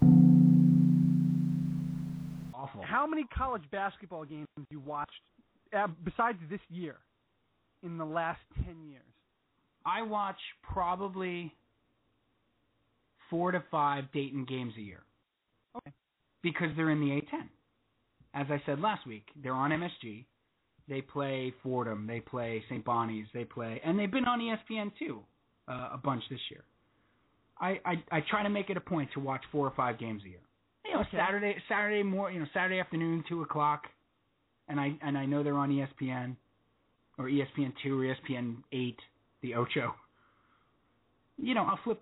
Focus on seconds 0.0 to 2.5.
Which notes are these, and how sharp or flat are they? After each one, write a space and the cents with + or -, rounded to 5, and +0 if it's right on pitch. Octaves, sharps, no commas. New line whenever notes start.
D3 +0 F3 +5 B3 +25